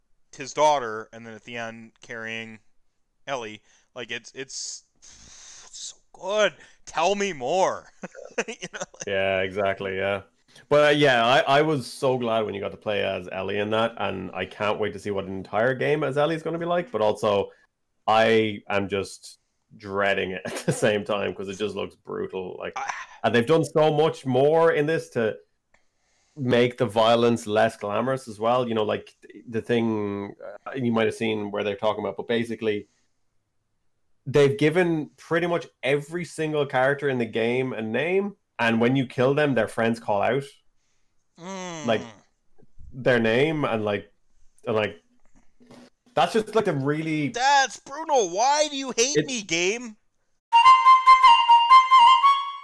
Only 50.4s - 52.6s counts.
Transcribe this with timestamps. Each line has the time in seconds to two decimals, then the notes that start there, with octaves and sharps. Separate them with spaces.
50.53 A#5
50.64 C6
50.85 C6
51.07 C6
51.23 C6
51.28 A#5
51.49 A#5
51.70 C6
51.91 C6
51.99 A#5
52.07 C6
52.23 C#6